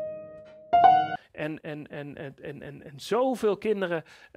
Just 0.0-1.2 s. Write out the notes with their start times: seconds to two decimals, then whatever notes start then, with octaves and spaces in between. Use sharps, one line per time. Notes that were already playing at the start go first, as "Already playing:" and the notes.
Already playing: D#5
0.73 F5
0.84 F#5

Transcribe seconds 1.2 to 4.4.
En, en, en, en, en, en, en zoveel kinderen